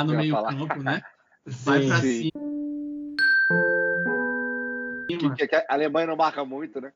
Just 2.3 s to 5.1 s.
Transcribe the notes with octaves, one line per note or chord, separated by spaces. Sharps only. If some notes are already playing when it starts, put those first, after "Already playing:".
D4
G6
F3 A4 C5
B3 G#4 B4